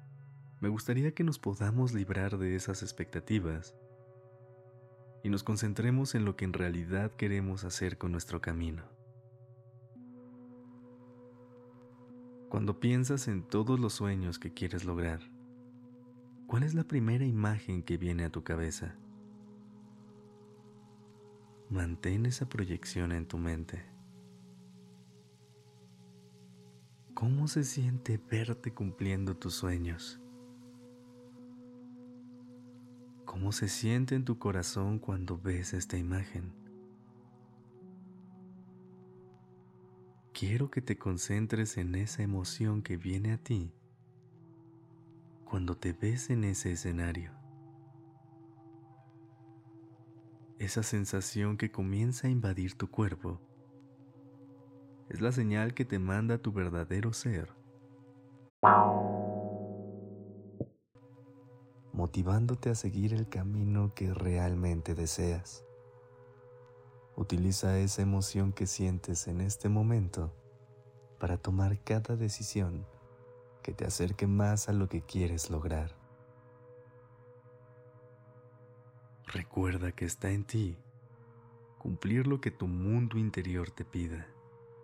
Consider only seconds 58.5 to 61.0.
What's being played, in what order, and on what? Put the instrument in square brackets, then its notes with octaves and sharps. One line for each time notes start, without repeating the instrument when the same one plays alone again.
[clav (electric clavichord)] G#2 F#3 G3 A#3 F5 G#5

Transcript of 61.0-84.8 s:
motivándote a seguir el camino que realmente deseas. Utiliza esa emoción que sientes en este momento para tomar cada decisión que te acerque más a lo que quieres lograr. Recuerda que está en ti cumplir lo que tu mundo interior te pida